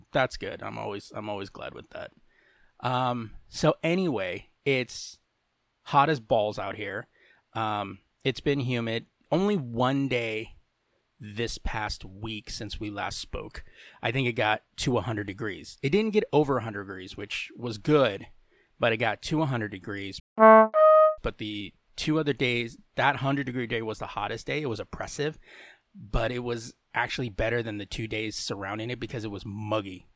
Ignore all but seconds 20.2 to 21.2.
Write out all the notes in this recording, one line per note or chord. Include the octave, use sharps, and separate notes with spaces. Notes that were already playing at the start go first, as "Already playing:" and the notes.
A3
D#5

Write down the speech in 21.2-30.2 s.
But the two other days, that 100 degree day was the hottest day. It was oppressive, but it was actually better than the two days surrounding it because it was muggy